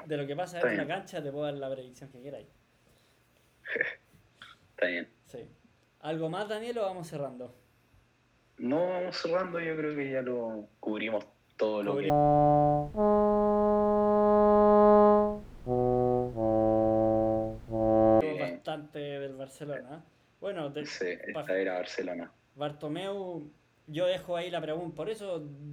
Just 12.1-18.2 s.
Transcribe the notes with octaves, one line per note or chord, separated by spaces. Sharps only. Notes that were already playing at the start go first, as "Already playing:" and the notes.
Already playing: D3
G#3
B2
A2
A2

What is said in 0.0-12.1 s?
De lo que pasa dentro de la cancha te puedo dar la predicción que queráis. Está bien. Sí. ¿Algo más, Daniel, o vamos cerrando? No, vamos cerrando, yo creo que ya lo cubrimos todo lo que...